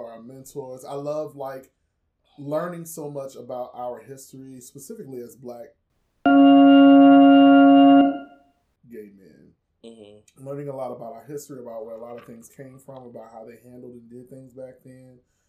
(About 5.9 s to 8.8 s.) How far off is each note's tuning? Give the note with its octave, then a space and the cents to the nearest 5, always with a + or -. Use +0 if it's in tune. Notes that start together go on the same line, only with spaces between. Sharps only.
C#4 +0 F5 +5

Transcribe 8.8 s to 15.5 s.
gay men. Hmm Learning a lot about our history, about where a lot of things came from, about how they handled and did things back then,